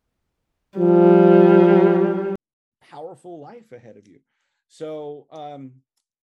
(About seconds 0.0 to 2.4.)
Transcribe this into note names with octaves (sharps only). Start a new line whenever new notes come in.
F3 G3